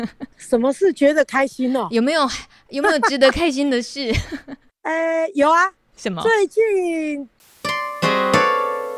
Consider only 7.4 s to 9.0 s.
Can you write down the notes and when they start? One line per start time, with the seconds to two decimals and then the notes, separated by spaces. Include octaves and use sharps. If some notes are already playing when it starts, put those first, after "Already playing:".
7.65 D5 C6
8.02 G3 C4 F#4 G#4 D#5
8.34 A4 B4 C#5 D5 F5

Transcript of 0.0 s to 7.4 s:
什么事觉得开心哦？有没有有没有值得开心的事？呃，有啊。什么？最近